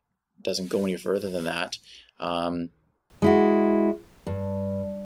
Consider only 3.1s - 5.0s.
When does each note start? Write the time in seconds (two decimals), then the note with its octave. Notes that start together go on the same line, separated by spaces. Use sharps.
3.22 G#3 E4 F#4
4.27 G2